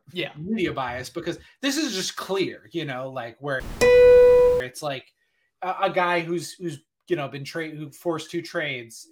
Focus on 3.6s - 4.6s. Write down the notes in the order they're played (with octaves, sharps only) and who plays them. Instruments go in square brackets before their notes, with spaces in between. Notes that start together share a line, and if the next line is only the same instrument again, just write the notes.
[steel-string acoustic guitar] B4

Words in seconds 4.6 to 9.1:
it's like a, a guy who's who's you know been trade who forced two trades